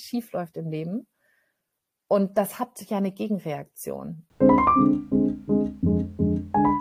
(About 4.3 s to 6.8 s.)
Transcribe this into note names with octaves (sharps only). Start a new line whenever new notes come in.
D3 G#3 C4 C5
B5
C6
D6
D3 G#3 C4
D3 G#3 C4
D3 G#3 C4
F2 D3 G#3
F2 D3 G#3
D3 G#3 G#5
B5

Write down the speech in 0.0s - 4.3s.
schief läuft im Leben. Und das hat ja eine Gegenreaktion.